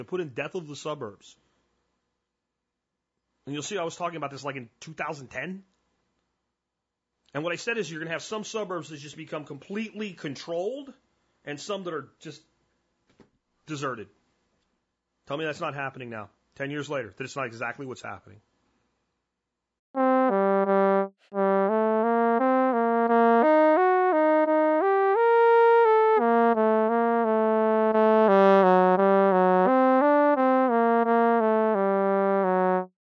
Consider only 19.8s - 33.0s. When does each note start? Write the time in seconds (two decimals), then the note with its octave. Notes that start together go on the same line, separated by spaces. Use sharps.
19.97 C4
20.30 G3
20.66 G3
21.34 G3
21.69 A3
22.04 A#3
22.40 C4
22.73 A#3
23.08 A#3
23.43 D#4
23.77 F#4
24.13 D#4
24.47 D#4
24.82 G4
25.16 A#4
25.85 A4
26.20 A#3
26.55 A3
26.89 A#3
27.25 A3
27.94 A3
28.28 G3
28.64 F#3
28.98 G3
29.32 F#3
29.68 C4
30.02 D4
30.37 C4
30.71 A#3
31.05 A#3
31.41 A3
31.75 G3
32.44 F#3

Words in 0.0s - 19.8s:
put in death of the suburbs. And you'll see I was talking about this like in 2010. And what I said is you're going to have some suburbs that just become completely controlled and some that are just deserted. Tell me that's not happening now, 10 years later, that it's not exactly what's happening.